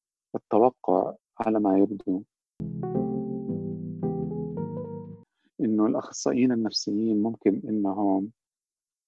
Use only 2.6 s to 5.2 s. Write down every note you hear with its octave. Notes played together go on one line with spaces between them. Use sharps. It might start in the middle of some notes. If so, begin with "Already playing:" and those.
Already playing: D2 C3 E3 G#3
F#4
D2 C#3 F#3 A3 C4 G4
G#2 E3 G3 B3
E2 C#3 E3 G#3 B3 G4
G#4
G#2 D#3 F#3 A#3 A#4
B4
A#4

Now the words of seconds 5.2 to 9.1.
إنه الأخصائيين النفسيين ممكن إنهم